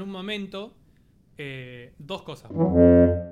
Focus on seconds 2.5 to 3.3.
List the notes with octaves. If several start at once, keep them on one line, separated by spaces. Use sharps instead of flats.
G2
E3
F#3
F2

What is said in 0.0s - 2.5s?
un momento, eh, dos cosas